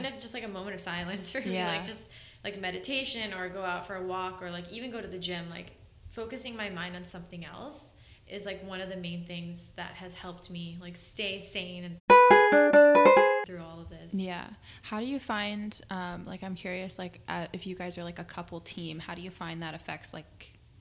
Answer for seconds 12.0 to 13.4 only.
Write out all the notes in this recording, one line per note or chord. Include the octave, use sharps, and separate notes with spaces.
B4
G#4
D4
D4
B4
C5
G#4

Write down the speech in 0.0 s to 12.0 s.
Even if just like a moment of silence for me, Yeah. like just like meditation or go out for a walk or like even go to the gym, like focusing my mind on something else is like one of the main things that has helped me like stay sane and